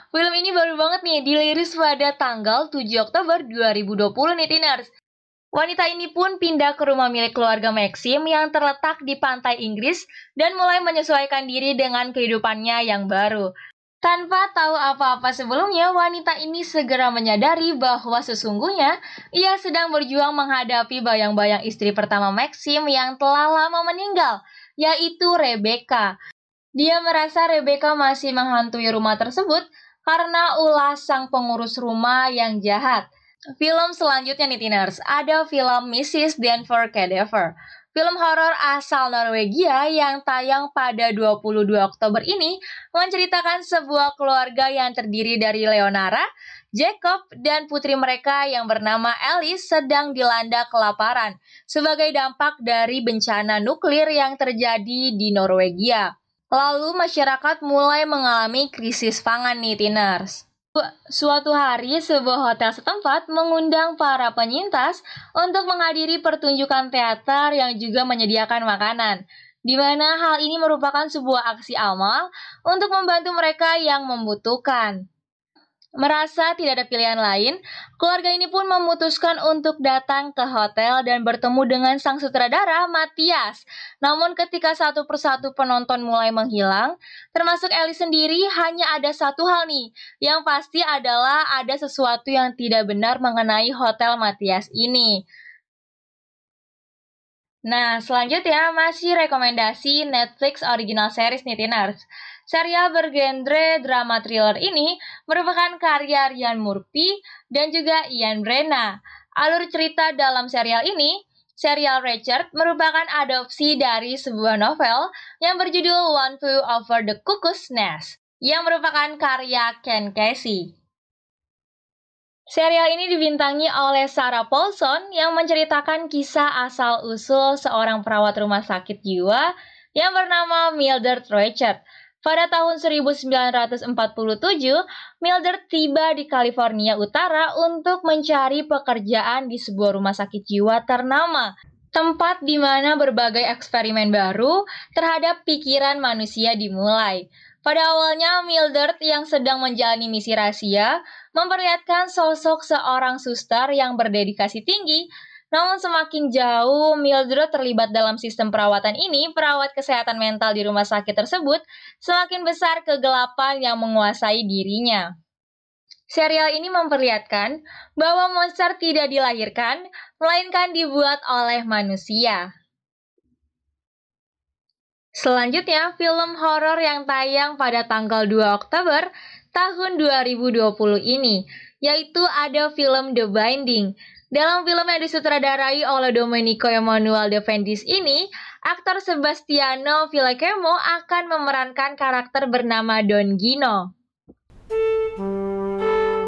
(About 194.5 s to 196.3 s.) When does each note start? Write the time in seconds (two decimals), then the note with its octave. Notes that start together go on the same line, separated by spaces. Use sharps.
194.70 A4
195.17 G3
195.79 A4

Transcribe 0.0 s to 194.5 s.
Film ini baru banget nih diliris pada tanggal 7 Oktober 2020 nih Tiners. Wanita ini pun pindah ke rumah milik keluarga Maxim yang terletak di pantai Inggris dan mulai menyesuaikan diri dengan kehidupannya yang baru. Tanpa tahu apa-apa sebelumnya, wanita ini segera menyadari bahwa sesungguhnya ia sedang berjuang menghadapi bayang-bayang istri pertama Maxim yang telah lama meninggal, yaitu Rebecca. Dia merasa Rebecca masih menghantui rumah tersebut karena ulah sang pengurus rumah yang jahat. Film selanjutnya nih Tiners, ada film Mrs. Denver Cadaver. Film horor asal Norwegia yang tayang pada 22 Oktober ini menceritakan sebuah keluarga yang terdiri dari Leonara, Jacob, dan putri mereka yang bernama Alice sedang dilanda kelaparan sebagai dampak dari bencana nuklir yang terjadi di Norwegia. Lalu masyarakat mulai mengalami krisis pangan nih Tiners. Suatu hari, sebuah hotel setempat mengundang para penyintas untuk menghadiri pertunjukan teater yang juga menyediakan makanan, di mana hal ini merupakan sebuah aksi amal untuk membantu mereka yang membutuhkan. Merasa tidak ada pilihan lain, keluarga ini pun memutuskan untuk datang ke hotel dan bertemu dengan sang sutradara Matias. Namun ketika satu persatu penonton mulai menghilang, termasuk Ellie sendiri hanya ada satu hal nih, yang pasti adalah ada sesuatu yang tidak benar mengenai hotel Matias ini. Nah, selanjutnya masih rekomendasi Netflix original series nih. Serial bergenre drama thriller ini merupakan karya Ryan Murphy dan juga Ian Brenna. Alur cerita dalam serial ini, serial Richard merupakan adopsi dari sebuah novel yang berjudul One Flew Over the Cuckoo's Nest, yang merupakan karya Ken Casey. Serial ini dibintangi oleh Sarah Paulson yang menceritakan kisah asal-usul seorang perawat rumah sakit jiwa yang bernama Mildred Richard Pada tahun 1947, Mildred tiba di California Utara untuk mencari pekerjaan di sebuah rumah sakit jiwa ternama, tempat di mana berbagai eksperimen baru terhadap pikiran manusia dimulai. Pada awalnya, Mildred yang sedang menjalani misi rahasia memperlihatkan sosok seorang suster yang berdedikasi tinggi namun semakin jauh Mildred terlibat dalam sistem perawatan ini, perawat kesehatan mental di rumah sakit tersebut, semakin besar kegelapan yang menguasai dirinya. Serial ini memperlihatkan bahwa monster tidak dilahirkan, melainkan dibuat oleh manusia. Selanjutnya, film horor yang tayang pada tanggal 2 Oktober tahun 2020 ini, yaitu ada film The Binding. Dalam film yang disutradarai oleh Domenico Emanuel De Vendis ini, aktor Sebastiano Villacamo akan memerankan karakter bernama Don Gino.